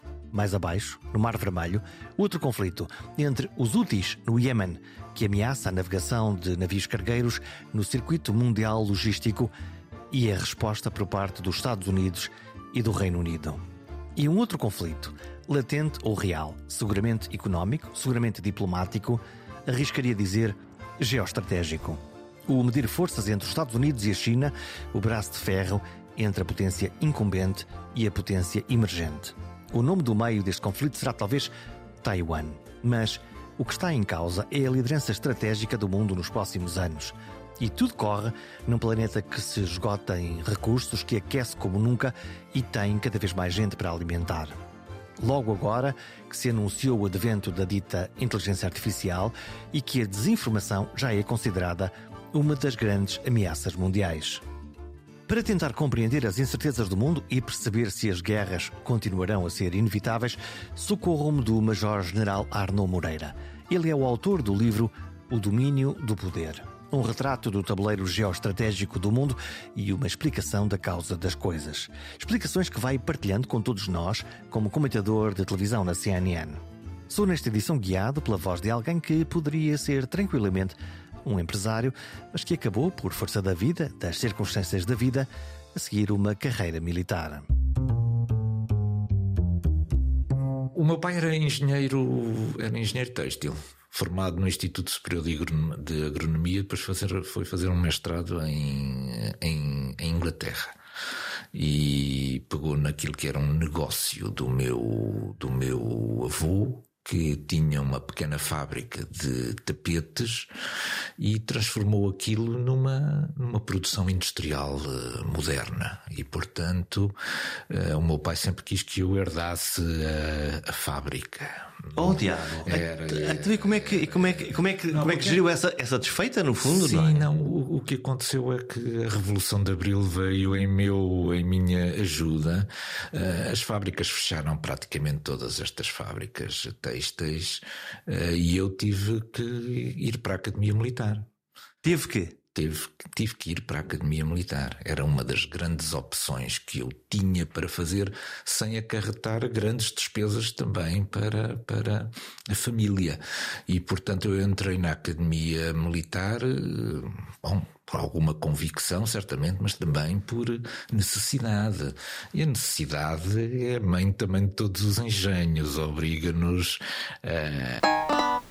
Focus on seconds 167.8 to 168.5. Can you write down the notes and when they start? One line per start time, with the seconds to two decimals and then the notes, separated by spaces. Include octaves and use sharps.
167.83 D#3 G#5
168.09 B3 D4
168.19 B5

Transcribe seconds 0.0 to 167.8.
Mais abaixo, no Mar Vermelho, outro conflito entre os Houthis no Iêmen, que ameaça a navegação de navios cargueiros no circuito mundial logístico, e a resposta por parte dos Estados Unidos e do Reino Unido. E um outro conflito, latente ou real, seguramente económico, seguramente diplomático, arriscaria dizer geoestratégico. O medir forças entre os Estados Unidos e a China, o braço de ferro entre a potência incumbente e a potência emergente. O nome do meio deste conflito será talvez Taiwan. Mas o que está em causa é a liderança estratégica do mundo nos próximos anos. E tudo corre num planeta que se esgota em recursos, que aquece como nunca e tem cada vez mais gente para alimentar. Logo agora que se anunciou o advento da dita inteligência artificial e que a desinformação já é considerada uma das grandes ameaças mundiais. Para tentar compreender as incertezas do mundo e perceber se as guerras continuarão a ser inevitáveis, socorro-me do Major-General Arnaud Moreira. Ele é o autor do livro O Domínio do Poder. Um retrato do tabuleiro geoestratégico do mundo e uma explicação da causa das coisas. Explicações que vai partilhando com todos nós, como comentador de televisão na CNN. Sou nesta edição guiado pela voz de alguém que poderia ser tranquilamente um empresário, mas que acabou, por força da vida, das circunstâncias da vida, a seguir uma carreira militar. O meu pai era engenheiro, era engenheiro têxtil, formado no Instituto Superior de Agronomia, depois fazer, foi fazer um mestrado em, em, em Inglaterra e pegou naquilo que era um negócio do meu, do meu avô, que tinha uma pequena fábrica de tapetes e transformou aquilo numa, numa produção industrial uh, moderna. E, portanto, uh, o meu pai sempre quis que eu herdasse a, a fábrica. Oh, diabo. Era, então, como é que, como é que, como é que, não, como é que geriu essa, essa desfeita, no fundo? Sim, não, é? não o, o, que aconteceu é que a Revolução de Abril veio em, meu, em minha ajuda. Uh, as fábricas fecharam praticamente todas estas fábricas têxteis uh, e eu tive que ir para a Academia Militar. Teve que? Teve, tive que ir para a Academia Militar. Era uma das grandes opções que eu tinha para fazer, sem acarretar grandes despesas também para, para a família. E, portanto, eu entrei na Academia Militar, eh, bom, por alguma convicção, certamente, mas também por necessidade. E a necessidade é a mãe também de todos os engenhos, obriga-nos